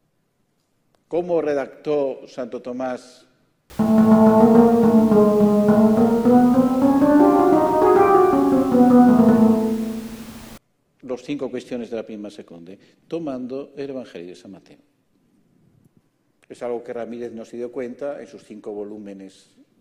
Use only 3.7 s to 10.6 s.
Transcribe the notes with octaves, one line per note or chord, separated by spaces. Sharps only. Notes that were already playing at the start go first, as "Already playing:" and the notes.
A3
A3
A3
A3
A#3
A#3
A3
G#3
G#3
A3
A#3
B3
C4
C#4
D4
F4 G4
F4
F#4
D#4
D#4
F#4 G#4
F4 G4
F#4
C#4
C4
B3
B3
A3
A#3
A3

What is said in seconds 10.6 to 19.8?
los cinco cuestiones de la prima secunde? Tomando el Evangelio de San Mateo. Es algo que Ramírez no se dio cuenta en sus cinco volúmenes